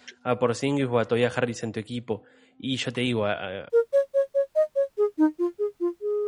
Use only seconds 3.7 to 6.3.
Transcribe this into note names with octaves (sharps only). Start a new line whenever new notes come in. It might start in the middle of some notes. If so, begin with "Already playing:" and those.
A#4
C#5
C#5
C#5
D#5
C#5
G#4
D#4
F4
G#4
F4
G#4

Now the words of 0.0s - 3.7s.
a Porzingis o a Toya Harris en tu equipo. Y yo te digo,